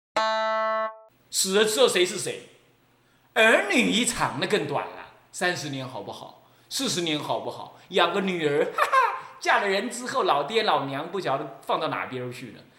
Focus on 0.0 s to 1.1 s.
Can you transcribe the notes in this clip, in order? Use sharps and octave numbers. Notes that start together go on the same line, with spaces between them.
A3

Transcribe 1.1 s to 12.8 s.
死了之后谁是谁？儿女一场那更短了，三十年好不好？四十年好不好？养个女儿， 哈哈，嫁了人之后，老爹老娘不晓得放到哪边去了，